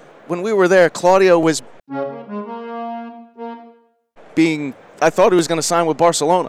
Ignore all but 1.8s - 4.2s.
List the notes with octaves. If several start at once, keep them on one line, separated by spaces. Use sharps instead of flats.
C#3 C#4
A#3
G#3
A#3
A#3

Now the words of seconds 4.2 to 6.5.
being, I thought he was going to sign with Barcelona.